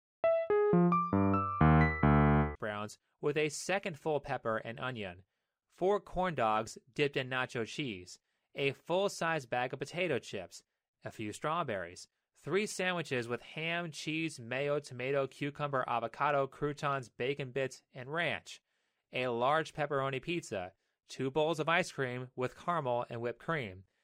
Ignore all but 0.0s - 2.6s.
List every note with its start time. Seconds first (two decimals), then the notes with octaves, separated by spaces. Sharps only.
0.24 E5
0.50 G#4
0.73 F3
0.92 D6
1.13 G2
1.34 E6
1.61 D#2
1.81 B6
2.03 D2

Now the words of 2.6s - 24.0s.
browns with a second full pepper and onion, four corn dogs dipped in nacho cheese, a full size bag of potato chips, a few strawberries, three sandwiches with ham, cheese, mayo, tomato, cucumber, avocado, croutons, bacon bits, and ranch, a large pepperoni pizza, two bowls of ice cream with caramel and whipped cream,